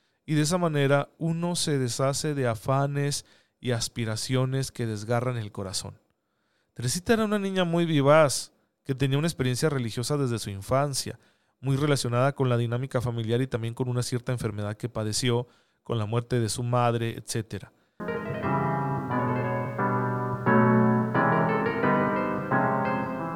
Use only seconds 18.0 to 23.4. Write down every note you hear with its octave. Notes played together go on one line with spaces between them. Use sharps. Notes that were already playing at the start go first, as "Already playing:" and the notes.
Already playing: F3 G#3 C4 D#4
A#4
D#5
E5
D#5
C#3 E3 G3 C4 E5
B2 G#3 B3 D4 D5
C#5
A4
C5
C#5
B2 G3 B3 D4
B2 F#3 A3 C#4 C#5
C3 E3 G#3 C#4 D5
A#4
A4
A#4
D3 G3 B3 D#4 B4
C5
C3 F3 G#3 C#4
C5
E3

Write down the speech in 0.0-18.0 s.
y de esa manera uno se deshace de afanes y aspiraciones que desgarran el corazón. Teresita era una niña muy vivaz, que tenía una experiencia religiosa desde su infancia, muy relacionada con la dinámica familiar y también con una cierta enfermedad que padeció, con la muerte de su madre, etc.